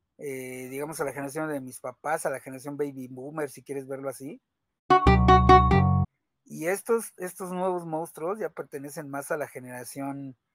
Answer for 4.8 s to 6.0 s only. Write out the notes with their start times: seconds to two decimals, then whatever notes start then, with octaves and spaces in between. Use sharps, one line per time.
4.90 F#4
5.06 C#2 B2 F#3 G4
5.28 F#4
5.49 F#4
5.71 F#2 C#3 F#3 G4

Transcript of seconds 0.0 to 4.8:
eh, digamos, a la generación de mis papás, a la generación baby boomer, si quieres verlo así.